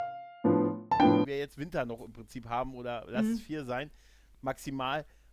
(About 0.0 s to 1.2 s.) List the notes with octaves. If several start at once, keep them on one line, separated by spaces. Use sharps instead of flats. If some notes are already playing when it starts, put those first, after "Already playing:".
Already playing: F5
A2 F3 B3 D4
A5
A2 F3 B3 D4 G5